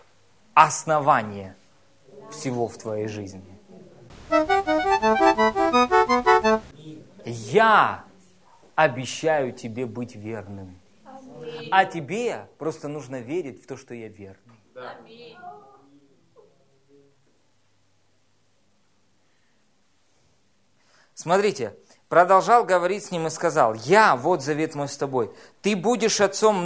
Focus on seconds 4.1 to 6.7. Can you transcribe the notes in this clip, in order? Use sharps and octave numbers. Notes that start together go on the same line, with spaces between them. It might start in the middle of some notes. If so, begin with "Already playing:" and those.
D#4 E5
G4 F#5
D#4 F#5
F#5
G4
A5
A3 A5
G5
E4 G4
A5
A3 B5
E4 G4
B3 D#6
F#4 A4
B3 C6
F#4 A4 B5
A3 A5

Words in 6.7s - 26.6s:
Я обещаю тебе быть верным. А тебе просто нужно верить в то, что я верный. Смотрите, продолжал говорить с ним и сказал, «Я, вот завет мой с тобой, ты будешь отцом